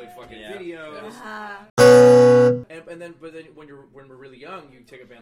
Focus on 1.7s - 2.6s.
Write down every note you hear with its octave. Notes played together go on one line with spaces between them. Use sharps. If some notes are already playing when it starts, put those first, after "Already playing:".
B2 C#4 B4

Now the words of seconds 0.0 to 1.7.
played fucking Yeah. videos, uh-huh.